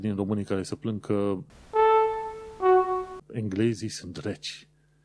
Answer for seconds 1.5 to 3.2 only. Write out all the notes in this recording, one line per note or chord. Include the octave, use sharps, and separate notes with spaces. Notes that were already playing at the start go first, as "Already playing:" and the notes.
A4
F#4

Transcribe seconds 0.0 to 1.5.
din românii care se plâng că